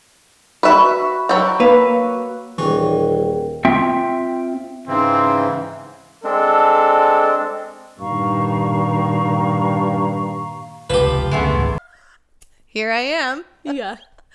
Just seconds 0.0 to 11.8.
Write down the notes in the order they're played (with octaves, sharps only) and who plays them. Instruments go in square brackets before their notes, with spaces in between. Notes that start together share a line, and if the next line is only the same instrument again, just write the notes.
[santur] F#4 B5 [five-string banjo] B4 E5
[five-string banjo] F#3 G5 [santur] E5 F#5
[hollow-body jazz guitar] A#3 B4 F5
[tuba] D#1 [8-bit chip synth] E3 C#6 [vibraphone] G#4 A#4 G5
[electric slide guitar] C4 F4 E5 G5
[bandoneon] G#2 C#3 E3 [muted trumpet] C4
[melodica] G#3 C4 D4 [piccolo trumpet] A4
[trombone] G2 [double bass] A#2 D#3 [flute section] F5 A#5 C#6
[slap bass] F1 C#2 [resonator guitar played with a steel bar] F3 [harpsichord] G4 B4
[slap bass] C#2 F#2 D3 [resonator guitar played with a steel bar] G#3 A3 B3
[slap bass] G#1 C#2